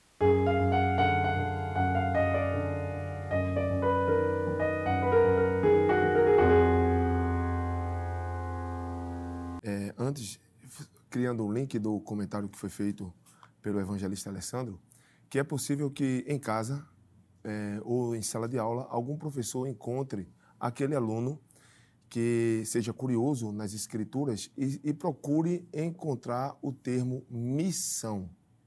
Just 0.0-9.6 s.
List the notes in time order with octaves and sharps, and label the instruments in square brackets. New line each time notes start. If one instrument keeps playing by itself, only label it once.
[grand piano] F#2 G#4
F5
F#2
F#5
D3 F#5
F#5
D3
F#2 F#5
F5
F#2 D#5
D5
D3
D3
F#2 D#5
D5
F#2
B4
D#3 A#4
D#3
D#5
F#2 F#5
B4
A#4
F#2
A#4
D#3 G#4
F#4
D#3
A#4
G#4
F2 F#4
G#4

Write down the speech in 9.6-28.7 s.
É, antes, criando um link do comentário que foi feito pelo evangelista Alessandro, que é possível que em casa é, ou em sala de aula algum professor encontre aquele aluno que seja curioso nas escrituras e, e procure encontrar o termo missão